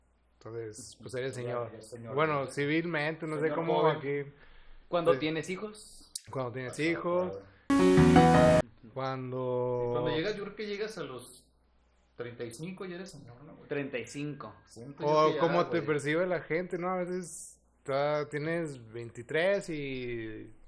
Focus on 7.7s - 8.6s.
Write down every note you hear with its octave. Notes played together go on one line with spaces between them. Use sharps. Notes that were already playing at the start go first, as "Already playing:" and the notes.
Already playing: C#4
F#3
E2
E3 F#5
F#1 D#5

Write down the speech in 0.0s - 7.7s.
Entonces, pues eres Ya, señor. ya. Bueno, civilmente, no sé cómo joven. aquí. ¿Cuando tienes hijos? Cuando tienes hijos,